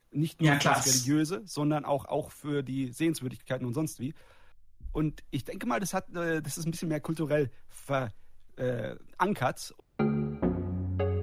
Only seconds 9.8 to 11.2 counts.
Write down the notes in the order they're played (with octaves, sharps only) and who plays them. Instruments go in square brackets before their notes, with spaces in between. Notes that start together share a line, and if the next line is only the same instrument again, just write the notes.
[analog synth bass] D2 [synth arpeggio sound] G#4 G5 F6
[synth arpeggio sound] B1 F3 B3 [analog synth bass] F#2
[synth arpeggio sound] G#4 C#5 F#5